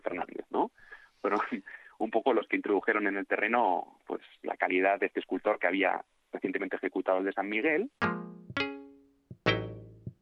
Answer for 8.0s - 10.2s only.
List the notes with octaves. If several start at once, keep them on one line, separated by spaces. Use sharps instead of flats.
F3 G#3 A#3
C#4 G#4
A1 F#3 D#4 E4 G5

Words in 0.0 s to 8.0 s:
Fernández, ¿no? Fueron un poco los que introdujeron en el terreno pues la calidad de este escultor que había recientemente ejecutado el de San Miguel,